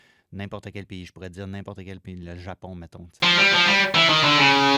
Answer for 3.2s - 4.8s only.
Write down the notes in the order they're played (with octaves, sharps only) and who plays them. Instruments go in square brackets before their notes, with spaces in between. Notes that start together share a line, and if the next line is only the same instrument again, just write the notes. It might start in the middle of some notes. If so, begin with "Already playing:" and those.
[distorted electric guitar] F3
G3
F3
G3
E3
D#3
D3
C#3